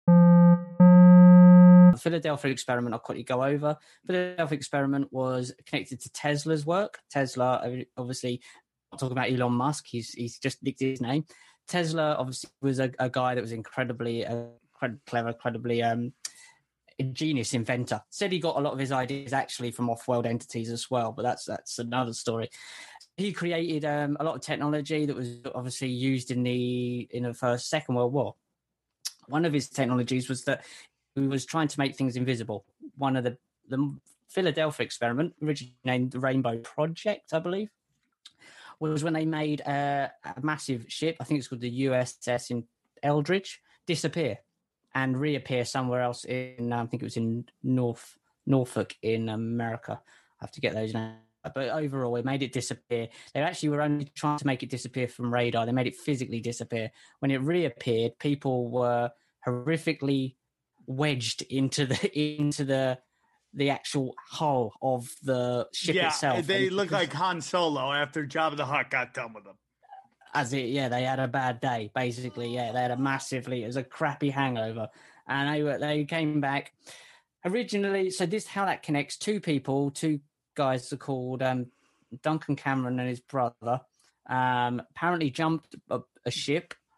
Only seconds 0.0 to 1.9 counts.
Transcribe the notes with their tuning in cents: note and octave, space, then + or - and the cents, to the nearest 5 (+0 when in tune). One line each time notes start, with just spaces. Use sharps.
F3 -10
F3 +45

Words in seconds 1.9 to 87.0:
The Philadelphia experiment, I'll quickly go over. Philadelphia experiment was connected to Tesla's work. Tesla, obviously, I'm talking about Elon Musk. He's he's just nicked his name. Tesla obviously was a, a guy that was incredibly uh, clever, incredibly um, ingenious inventor. Said he got a lot of his ideas actually from off-world entities as well, but that's that's another story. He created um, a lot of technology that was obviously used in the in the first Second World War. One of his technologies was that he was trying to make things invisible. One of the the Philadelphia experiment, originally named the Rainbow Project, I believe, was when they made a, a massive ship. I think it's called the USS in Eldridge disappear and reappear somewhere else in um, I think it was in North Norfolk in America. I have to get those names. But overall, it made it disappear. They actually were only trying to make it disappear from radar. They made it physically disappear. When it reappeared, people were horrifically wedged into the into the the actual hull of the ship yeah, itself. They look like Han Solo after Jabba the Hutt got done with them as it yeah they had a bad day basically. Yeah they had a massively it was a crappy hangover. And they they came back. Originally so this how that connects two people two guys are called um, duncan cameron and his brother um, apparently jumped a, a, ship